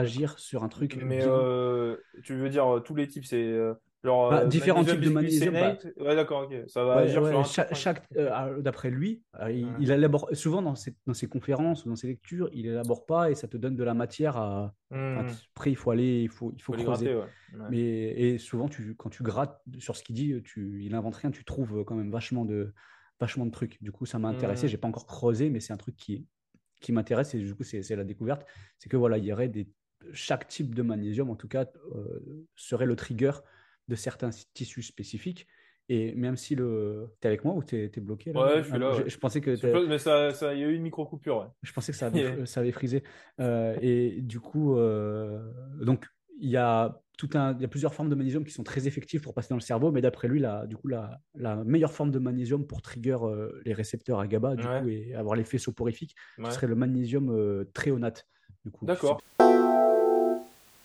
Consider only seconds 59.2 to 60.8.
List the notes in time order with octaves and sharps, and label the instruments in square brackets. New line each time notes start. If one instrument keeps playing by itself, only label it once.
[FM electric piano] B3 F4 F#4 A4 E5 G5